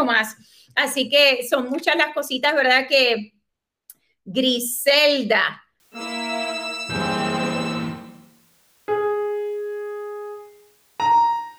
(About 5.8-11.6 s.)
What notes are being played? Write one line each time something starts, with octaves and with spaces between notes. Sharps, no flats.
A#3 E4 E6
F#2 E3 G3 G#3 A#3 C4 G6
G#4
A#5